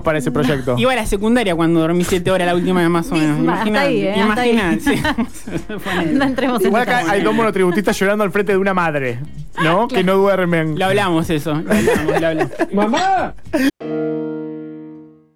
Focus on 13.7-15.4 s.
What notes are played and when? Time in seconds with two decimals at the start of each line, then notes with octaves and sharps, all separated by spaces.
13.80 D#3 A#3 E5